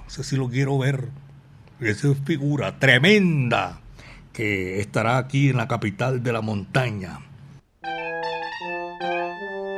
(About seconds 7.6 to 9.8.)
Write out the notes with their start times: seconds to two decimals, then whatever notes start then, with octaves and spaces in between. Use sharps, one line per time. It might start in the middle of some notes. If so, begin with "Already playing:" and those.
7.83 E3 G5
7.98 A5
8.03 G#5
8.23 A5
8.32 G#5
8.42 A5
8.52 A#5
8.61 F3 A5
9.00 F3 G5
9.12 G#5
9.19 A5
9.39 G3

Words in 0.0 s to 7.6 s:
Ese sí lo quiero ver. Esa es figura tremenda que estará aquí en la capital de la montaña.